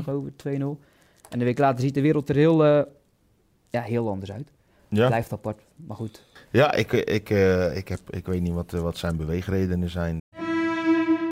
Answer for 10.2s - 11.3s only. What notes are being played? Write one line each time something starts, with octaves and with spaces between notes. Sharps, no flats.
E4